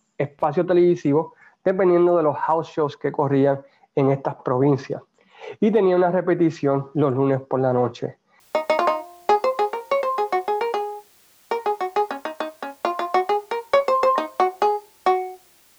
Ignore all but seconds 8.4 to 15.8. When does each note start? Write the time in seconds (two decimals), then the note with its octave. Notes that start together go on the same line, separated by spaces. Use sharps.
8.55 D#4
8.70 D#4
8.79 F4
8.87 D#4
9.29 G#4
9.44 C5
9.59 G#4
9.73 A#4
9.91 C#5
10.03 C5
10.18 G#4
10.32 F#4
10.48 G#4
10.61 A#4
10.74 G#4
11.51 A#4
11.66 G#4
11.81 F#4
11.96 G#4
12.11 C#4
12.25 D#4
12.40 D#4
12.62 C#4
12.85 F4
12.99 F4
13.14 F#4
13.29 G#4
13.51 A#4
13.73 C#5
13.88 C5
14.03 C5
14.18 D#4
14.40 F#4
14.62 G#4
15.06 F#4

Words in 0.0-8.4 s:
espacio televisivo dependiendo de los house shows que corrían en estas provincias. Y tenía una repetición los lunes por la noche.